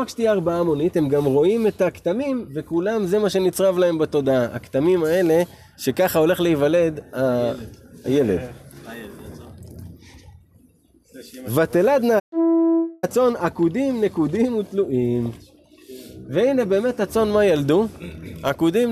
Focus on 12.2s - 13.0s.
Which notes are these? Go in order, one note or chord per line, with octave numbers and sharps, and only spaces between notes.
E4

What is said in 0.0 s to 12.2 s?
רק שתהיה הרבעה המונית, הם גם רואים את הכתמים, וכולם זה מה שנצרב להם בתודעה. הכתמים האלה, שככה הולך להיוולד ה- הילד. ותלדנה